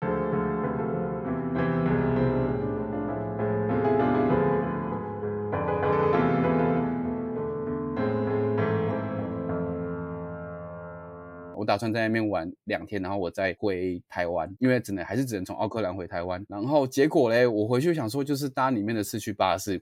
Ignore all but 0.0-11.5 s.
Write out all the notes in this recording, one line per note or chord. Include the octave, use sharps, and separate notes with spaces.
D2 D3 F3 G#3 A4 C5
D2 D3 F3 G#3
D2 C3 F3 G#4 B4
F4 A4
D2 C3 F3
E2 C3 E3
E2 C3 E3 C4 E4
C2 B2 G#3
C2 B2 G#3 C4 E4
D4
A2 G#3 C4
D4
A2 G#3 D4
D4 F4
A2 F3 G#3 E4 G#4
A2 F3 G#3
E2 C3 G#3 F4 A4
E4 G#4
E2 C3 G#3 D4 F4
E4 G#4
D2 D3 F3 G#3 G#4 B4
D2 D3 F3 G#3
G#2 G#3 G#4 B4
G#2 G#3
F2 D3 G#3 B4 D5
G#4 B4
F2 D3 G#3 B4
A4
G#4
E2 C3 E3 A3 F4 A4
E2 C3 E3 A3 G#4 B4
F4 A4
E2 B2 A3 E4 G#4
E2 B2 A3
E2 D3 A3 D4
E2 D3 A3
A2 G#3 C4
A2 G#3
G#2 E3 A3
G#2 E3 A3 C4 E4
F2 E3 A3
F2 E3 A3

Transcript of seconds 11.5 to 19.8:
我打算在那边玩两天，然后我再回台湾，因为只能还是只能从奥克兰回台湾。然后结果嘞，我回去想说就是搭里面的市区巴士。